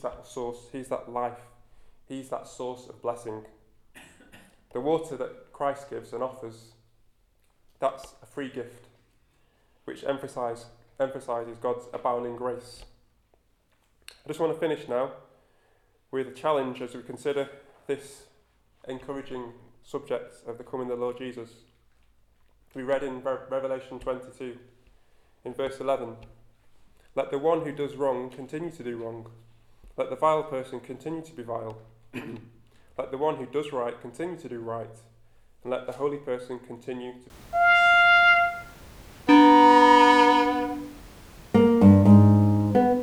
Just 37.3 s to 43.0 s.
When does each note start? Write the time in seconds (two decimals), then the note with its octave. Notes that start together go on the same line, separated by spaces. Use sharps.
37.55 F5
39.29 B3 D4 A#5
41.54 A#3
41.81 G2
42.05 G#2
42.75 B3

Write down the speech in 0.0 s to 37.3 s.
that source, He's that life, He's that source of blessing. The water that Christ gives and offers, that's a free gift, which emphasize, emphasizes God's abounding grace. I just want to finish now with a challenge as we consider this encouraging subject of the coming of the Lord Jesus. We read in Revelation 22, in verse 11 Let the one who does wrong continue to do wrong. Let the vile person continue to be vile. let the one who does right continue to do right. And let the holy person continue to